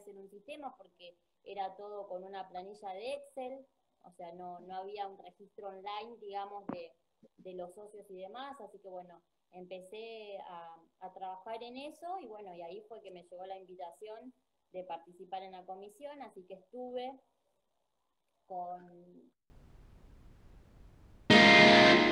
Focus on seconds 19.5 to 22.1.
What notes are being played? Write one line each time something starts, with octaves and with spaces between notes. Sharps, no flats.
G#3 A#3 D#4 F4